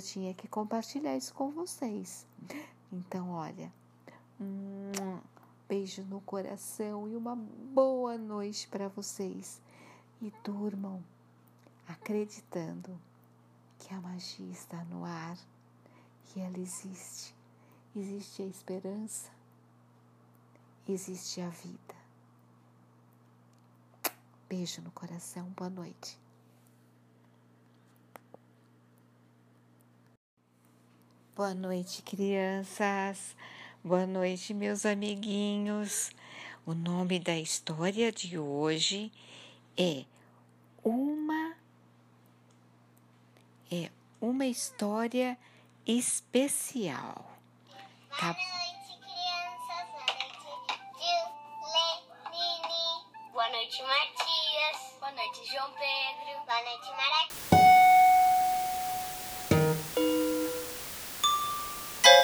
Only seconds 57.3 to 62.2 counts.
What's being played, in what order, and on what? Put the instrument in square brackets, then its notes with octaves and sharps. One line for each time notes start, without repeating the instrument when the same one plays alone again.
[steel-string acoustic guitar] F#5
D#3
[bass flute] D#4 [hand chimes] B4
[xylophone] D6
C5 C#5 F5 G#5 B5 B6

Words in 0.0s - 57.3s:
tinha que compartilhar isso com vocês. Então, olha, um beijo no coração e uma boa noite para vocês. E durmam acreditando que a magia está no ar, que ela existe. Existe a esperança, existe a vida. Beijo no coração, boa noite. Boa noite, crianças. Boa noite, meus amiguinhos. O nome da história de hoje é Uma é uma história especial. Tá? Boa noite, crianças. Boa noite, Lenine. Boa noite, Matias. Boa noite, João Pedro. Boa noite, Maria